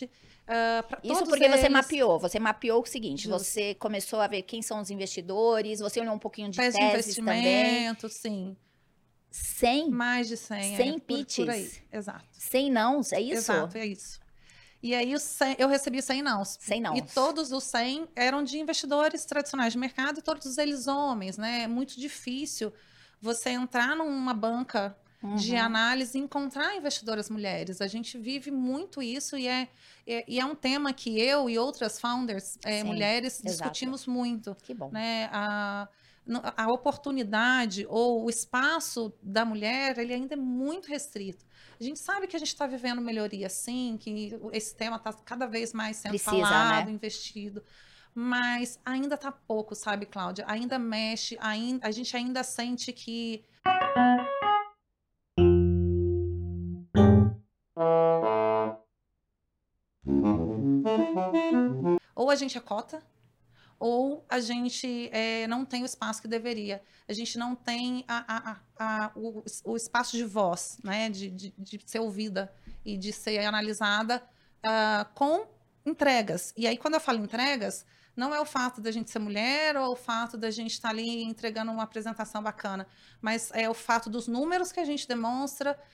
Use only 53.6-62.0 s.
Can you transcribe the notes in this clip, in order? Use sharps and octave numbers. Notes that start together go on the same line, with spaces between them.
F#4
C#5
B3
C#5
G#4
F2 F3
F#2 A2 G#3 G4 D5
E3
A2
C#2
G#2
E2
A2
C#3
A3
E4
F#3
E4
B3
C3
F3